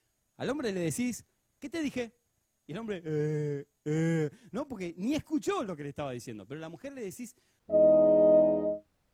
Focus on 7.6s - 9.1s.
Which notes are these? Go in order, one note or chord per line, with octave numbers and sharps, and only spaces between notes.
E2 G#3 D#4 D#5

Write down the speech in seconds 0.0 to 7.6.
Al hombre le decís, ¿qué te dije? Y el hombre, eh, eh. no, porque ni escuchó lo que le estaba diciendo. Pero a la mujer le decís,